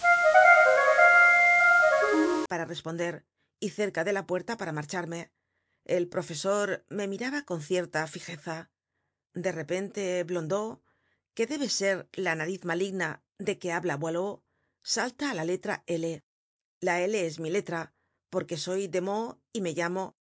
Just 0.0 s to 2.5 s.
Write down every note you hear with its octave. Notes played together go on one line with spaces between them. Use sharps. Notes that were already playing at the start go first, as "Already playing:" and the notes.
F5
D#5
F#5
F5
D#5
C5
C#5
D#5
F5
F5
F5
D#5
C#5
G#4
D#4
F4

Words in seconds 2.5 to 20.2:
para responder y cerca de la puerta para marcharme el profesor me miraba con cierta fijeza. De repente blondeau que debe ser la nariz maligna de que habla boileau salta á la letra l. La l es mi letra porque soy de meaux y me llamo